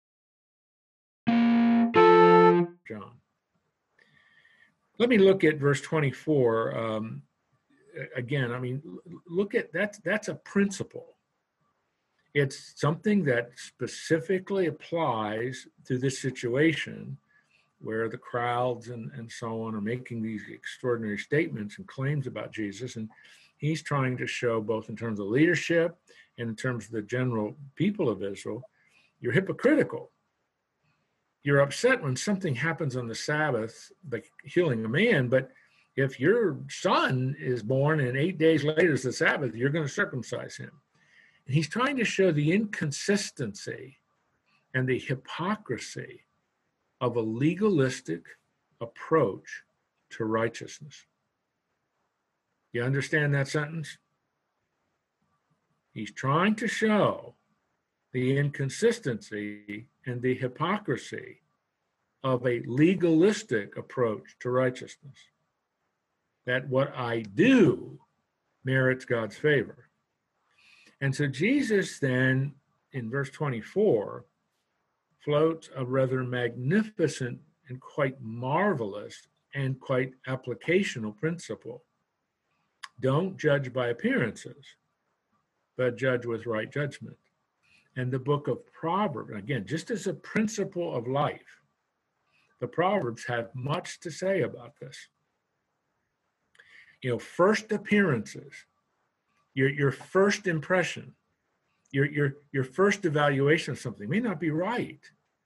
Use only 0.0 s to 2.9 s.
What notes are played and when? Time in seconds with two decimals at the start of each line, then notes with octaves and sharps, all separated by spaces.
1.28 A#3 G#4
1.96 F3 F4 A4